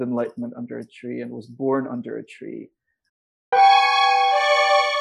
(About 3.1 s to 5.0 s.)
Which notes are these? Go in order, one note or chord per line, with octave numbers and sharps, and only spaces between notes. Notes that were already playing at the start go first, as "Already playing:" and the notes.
B4 G5 G#5 C#6
D5 C#6